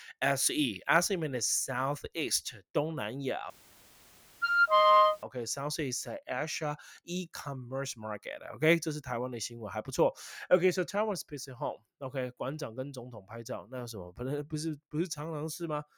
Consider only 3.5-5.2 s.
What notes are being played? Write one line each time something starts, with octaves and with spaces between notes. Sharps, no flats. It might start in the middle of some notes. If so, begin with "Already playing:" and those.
F6
D#5 C6